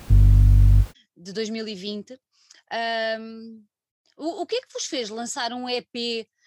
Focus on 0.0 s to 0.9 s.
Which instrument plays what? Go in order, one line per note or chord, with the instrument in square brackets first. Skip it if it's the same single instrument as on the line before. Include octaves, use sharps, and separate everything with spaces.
[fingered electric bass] G1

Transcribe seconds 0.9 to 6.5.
de 2020. Um, o, o que é que vos fez lançar um EP